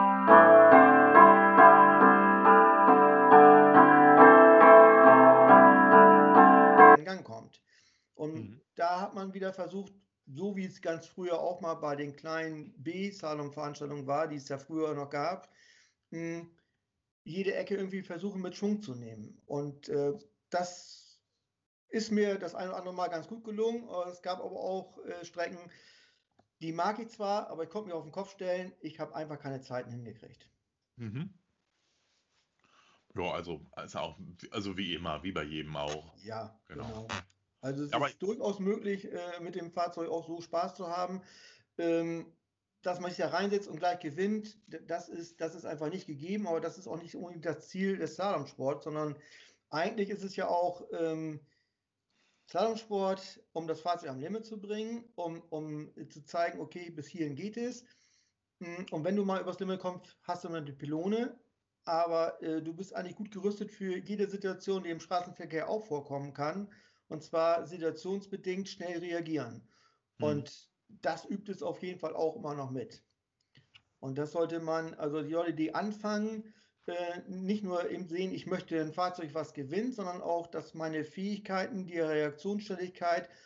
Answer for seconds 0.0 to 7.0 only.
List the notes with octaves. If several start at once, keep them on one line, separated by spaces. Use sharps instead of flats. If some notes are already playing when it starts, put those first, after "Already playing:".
Already playing: G3 C4 G4
A2 E3 A3 D4
D3 C4 G4 C5
G3 E4 C5
D3 G3 E4 C5
G3 C4 A4 C5
G3 D4 A4
D3 C4 E4 C5
D3 G3 D4 A4
D3 C4 E4 G4
E3 C4 A4 C5
E3 A3 C4
C3 A3 C4
D3 G3 E4
D3 G3 D4 A4
D3 G3 C4 A4
D3 A3 E4 C5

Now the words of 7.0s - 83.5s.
in Gang kommt. Und mhm. da hat man wieder versucht, so wie es ganz früher auch mal bei den kleinen B-Salon-Veranstaltungen war, die es ja früher noch gab, mh, jede Ecke irgendwie versuchen mit Schwung zu nehmen. Und äh, das ist mir das eine oder andere Mal ganz gut gelungen. Es gab aber auch äh, Strecken, die mag ich zwar, aber ich konnte mir auf den Kopf stellen, ich habe einfach keine Zeiten hingekriegt. Mhm. Ja, also, also, auch, also wie immer, wie bei jedem auch. Ja, genau. genau. Also es Aber ist durchaus möglich, äh, mit dem Fahrzeug auch so Spaß zu haben. Ähm, dass man sich da reinsetzt und gleich gewinnt, das ist, das ist einfach nicht gegeben, aber das ist auch nicht unbedingt das Ziel des Slalomsports, sondern eigentlich ist es ja auch ähm, Slalomsport, um das Fahrzeug am Limit zu bringen, um, um zu zeigen, okay, bis hierhin geht es. Hm, und wenn du mal übers Limit kommst, hast du dann die Pylone, aber äh, du bist eigentlich gut gerüstet für jede Situation, die im Straßenverkehr auch vorkommen kann und zwar situationsbedingt schnell reagieren. Mhm. Und das übt es auf jeden Fall auch immer noch mit. Und das sollte man, also die Leute, die anfangen, äh, nicht nur im Sehen, ich möchte ein Fahrzeug was gewinnt, sondern auch, dass meine Fähigkeiten, die Reaktionsständigkeit